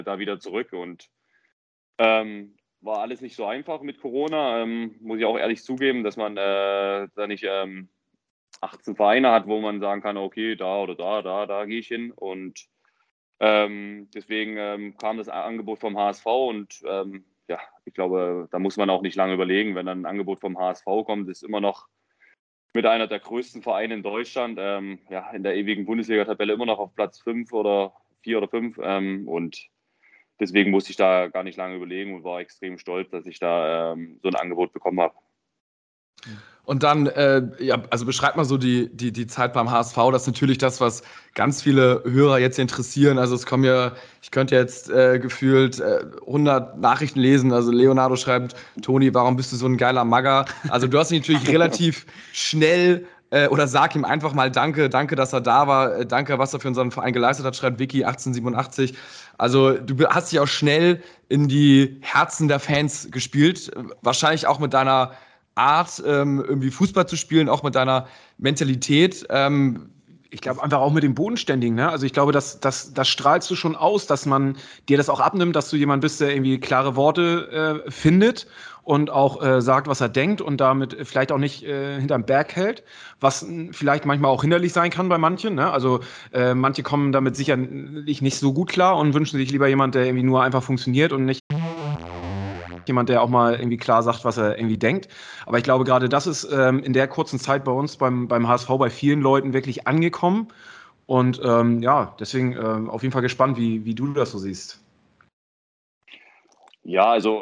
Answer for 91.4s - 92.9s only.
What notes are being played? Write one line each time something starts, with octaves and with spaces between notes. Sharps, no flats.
D3
E3
E3
D3
E2
F2
F2
G2
F2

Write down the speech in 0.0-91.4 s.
da wieder zurück und war alles nicht so einfach mit Corona, muss ich auch ehrlich zugeben, dass man da nicht 18 Vereine hat, wo man sagen kann, okay, da oder da, da, da gehe ich hin und ähm, deswegen ähm, kam das Angebot vom HSV und ähm, ja, ich glaube, da muss man auch nicht lange überlegen, wenn dann ein Angebot vom HSV kommt, ist immer noch mit einer der größten Vereine in Deutschland, ähm, ja, in der ewigen Bundesliga-Tabelle immer noch auf Platz 5 oder 4 oder 5 ähm, und deswegen musste ich da gar nicht lange überlegen und war extrem stolz, dass ich da ähm, so ein Angebot bekommen habe. Und dann, äh, ja, also beschreibt mal so die, die, die Zeit beim HSV. Das ist natürlich das, was ganz viele Hörer jetzt interessieren. Also es kommen ja, ich könnte jetzt äh, gefühlt äh, 100 Nachrichten lesen. Also Leonardo schreibt, Toni, warum bist du so ein geiler Magger? Also du hast dich natürlich relativ schnell äh, oder sag ihm einfach mal Danke, danke, dass er da war, äh, danke, was er für unseren Verein geleistet hat, schreibt Vicky 1887. Also du hast dich auch schnell in die Herzen der Fans gespielt, wahrscheinlich auch mit deiner Art, ähm, irgendwie Fußball zu spielen, auch mit deiner Mentalität. Ähm, ich glaube einfach auch mit dem Bodenständigen, ne? Also ich glaube, das, das, das strahlst du schon aus, dass man dir das auch abnimmt, dass du jemand bist, der irgendwie klare Worte äh, findet und auch äh, sagt, was er denkt und damit vielleicht auch nicht äh, hinterm Berg hält, was vielleicht manchmal auch hinderlich sein kann bei manchen. Ne? Also äh, manche kommen damit sicherlich nicht so gut klar und wünschen sich lieber jemand, der irgendwie nur einfach funktioniert und nicht